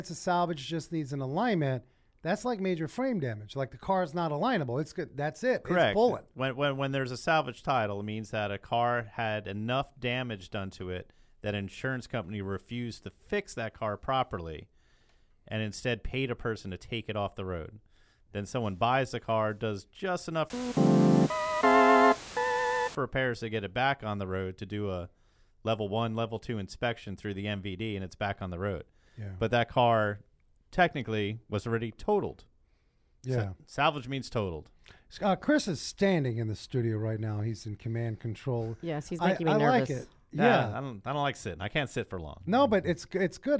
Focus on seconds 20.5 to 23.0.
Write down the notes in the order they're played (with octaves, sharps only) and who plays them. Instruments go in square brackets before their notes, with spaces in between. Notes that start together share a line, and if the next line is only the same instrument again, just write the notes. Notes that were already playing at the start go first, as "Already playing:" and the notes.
[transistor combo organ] B3
D3 F3 G3 A3 C4
D#5 B5
C4 G#4 E5 F5 A5 C6
B4 A5